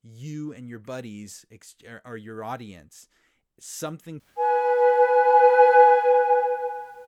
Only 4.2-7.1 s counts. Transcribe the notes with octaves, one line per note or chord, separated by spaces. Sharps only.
B4 G#5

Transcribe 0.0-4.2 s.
you and your buddies ex- or your audience. Something